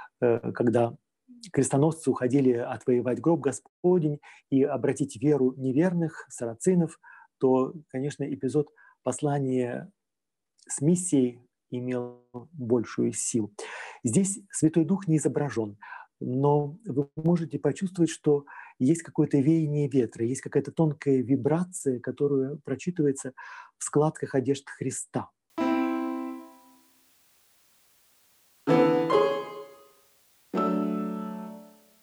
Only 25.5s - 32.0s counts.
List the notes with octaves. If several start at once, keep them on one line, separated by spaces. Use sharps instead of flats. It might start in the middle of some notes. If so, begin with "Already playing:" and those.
C4 E4
D3 E3 B3
G#4 C#5 C6
F#3 A3 D4 E6